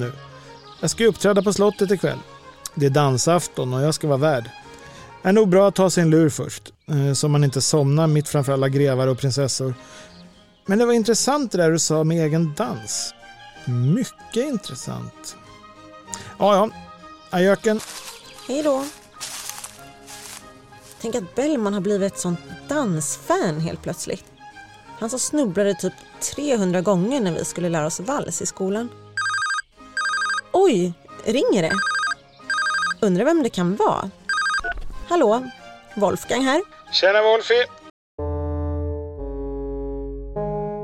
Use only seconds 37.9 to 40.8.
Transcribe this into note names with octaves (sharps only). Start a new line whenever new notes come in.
E2 D3
G1 C#3
D#3 G#3